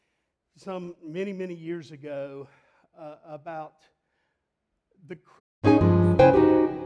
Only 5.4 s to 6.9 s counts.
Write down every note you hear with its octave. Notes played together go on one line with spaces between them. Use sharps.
A2 C#4 D#4 G#4 G#5
G2 F3 G#3
C#3 E4 B4 C5 G5 G#5
D#4 F#4 G4